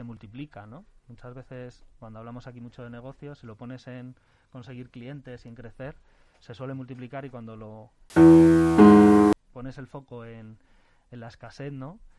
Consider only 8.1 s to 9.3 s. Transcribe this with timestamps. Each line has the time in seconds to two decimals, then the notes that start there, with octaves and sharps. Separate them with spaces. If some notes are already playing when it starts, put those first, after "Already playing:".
8.16 E2 E3
8.78 G#2 G#3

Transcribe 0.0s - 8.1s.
multiplica, ¿no? Muchas veces cuando hablamos aquí mucho de negocios, si lo pones en conseguir clientes y en crecer, se suele multiplicar y cuando lo